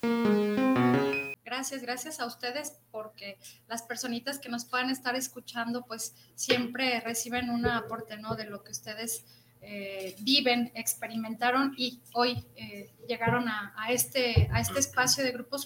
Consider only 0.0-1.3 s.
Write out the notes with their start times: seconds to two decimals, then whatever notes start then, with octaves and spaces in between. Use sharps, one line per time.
0.03 A#3
0.25 G#3
0.57 C4
0.76 B2
0.94 C#3
1.13 D#7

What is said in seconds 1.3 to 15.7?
gracias, gracias a ustedes porque las personitas que nos puedan estar escuchando, pues siempre reciben un aporte, ¿no? De lo que ustedes eh, viven, experimentaron y hoy eh, llegaron a, a este, a este espacio de Grupos